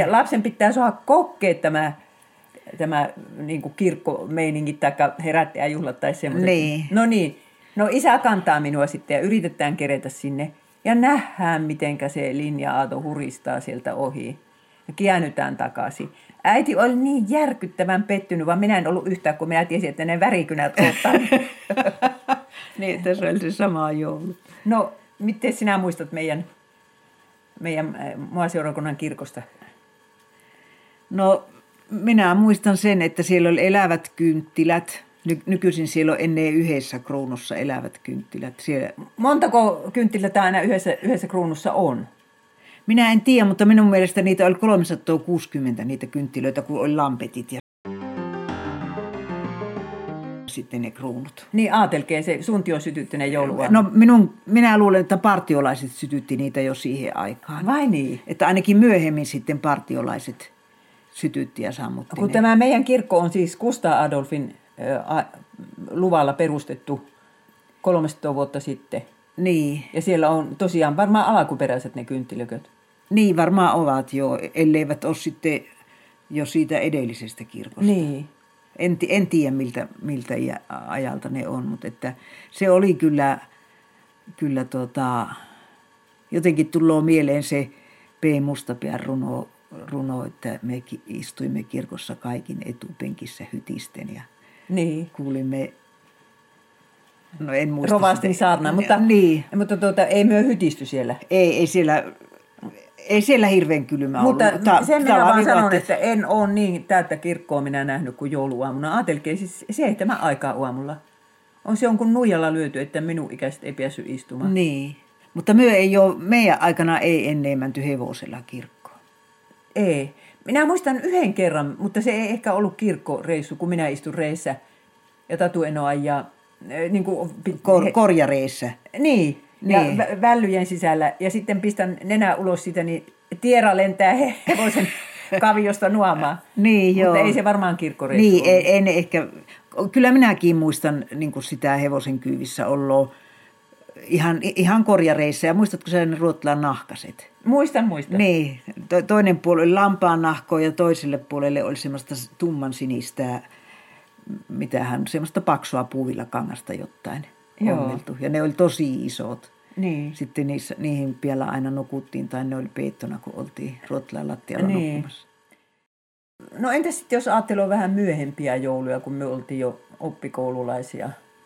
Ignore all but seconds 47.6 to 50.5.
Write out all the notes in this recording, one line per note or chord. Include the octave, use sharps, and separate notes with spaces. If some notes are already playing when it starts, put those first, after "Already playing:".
G2
C4
F3
G4
F1
D3
F2
G#3
C2
F3
A#2
G#3
D#2
G#3
D#3
C4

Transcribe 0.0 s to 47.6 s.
ja lapsen pitää saada kokea tämä, tämä niin kuin kirkkomeiningit tai herättäjäjuhlat tai semmoiset. Niin. No niin, no isä kantaa minua sitten ja yritetään kerätä sinne. Ja nähdään, mitenkä se linja-auto huristaa sieltä ohi. Ja käännytään takaisin. Äiti oli niin järkyttävän pettynyt, vaan minä en ollut yhtään, kun minä tiesin, että ne värikynät ottaa. Niin, että se oli se sama joulu. No, miten sinä muistat meidän, meidän äh, maaseurakunnan kirkosta? No, minä muistan sen, että siellä oli elävät kynttilät. Ny- nykyisin siellä on ennen yhdessä kruunussa elävät kynttilät. Siellä... Montako kynttilää aina yhdessä, yhdessä kruunussa on? Minä en tiedä, mutta minun mielestä niitä oli 360 niitä kynttilöitä, kun oli lampetit ja